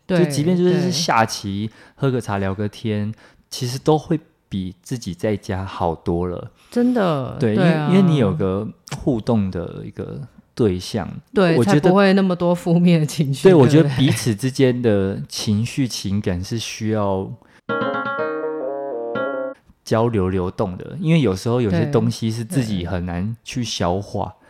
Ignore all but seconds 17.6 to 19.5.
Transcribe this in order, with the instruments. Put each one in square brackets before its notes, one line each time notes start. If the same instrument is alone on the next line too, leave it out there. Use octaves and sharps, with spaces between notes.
[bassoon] D#3 [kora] C#4
[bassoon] C#3 [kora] C4
[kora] C#4
C#4
[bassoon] D#3 [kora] D#4
[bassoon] D#3
C3
C#3
A#2
[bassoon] C3 [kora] C#4
[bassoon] C#3
C3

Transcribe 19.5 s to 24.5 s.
交流流动的，因为有时候有些东西是自己很难去消化。